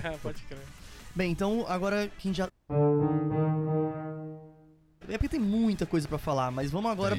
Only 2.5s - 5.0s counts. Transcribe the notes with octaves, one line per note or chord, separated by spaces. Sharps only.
D3
D#3
D#3
D#3